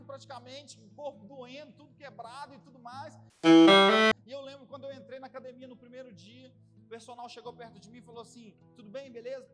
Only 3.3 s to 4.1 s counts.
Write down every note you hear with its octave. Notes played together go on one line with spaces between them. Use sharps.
E3
G3
A3